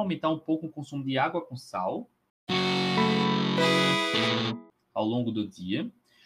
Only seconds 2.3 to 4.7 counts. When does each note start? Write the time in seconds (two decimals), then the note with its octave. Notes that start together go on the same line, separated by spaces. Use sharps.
2.50 C#3 F#3 F#4
2.97 A3 B5
3.58 E4 G#4 B4
4.14 A#2 A3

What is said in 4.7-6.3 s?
ao longo do dia,